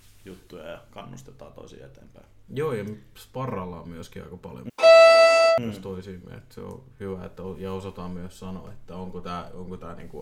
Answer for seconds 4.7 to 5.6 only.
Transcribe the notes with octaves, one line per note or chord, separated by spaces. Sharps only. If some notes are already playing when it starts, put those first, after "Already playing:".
E5